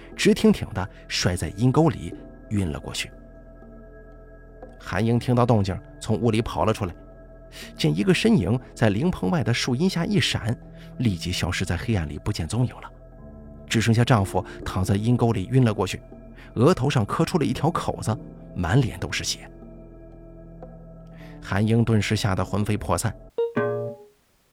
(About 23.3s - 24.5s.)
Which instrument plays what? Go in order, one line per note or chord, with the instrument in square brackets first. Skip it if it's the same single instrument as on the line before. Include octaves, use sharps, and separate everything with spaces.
[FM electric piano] A#4
[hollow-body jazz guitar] A#2 [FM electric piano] G#4